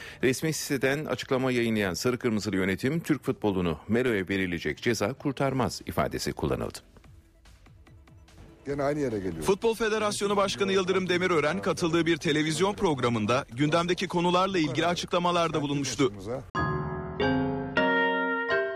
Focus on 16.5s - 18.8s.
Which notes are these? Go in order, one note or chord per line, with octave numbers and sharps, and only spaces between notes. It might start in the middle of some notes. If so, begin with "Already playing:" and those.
E1 D2 C6 D#6 G#6
G1 F2 G#4 C5 G#5 G6
F#3 C4 A#4 D#5
G4 E5 C6 G6 A#6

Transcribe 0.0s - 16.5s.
Resmi siteden açıklama yayınlayan Sarı Kırmızılı yönetim Türk futbolunu Melo'ya verilecek ceza kurtarmaz ifadesi kullanıldı. Gene aynı yere geliyor. Futbol Federasyonu Başkanı Yıldırım Demirören katıldığı bir televizyon programında gündemdeki konularla ilgili açıklamalarda bulunmuştu.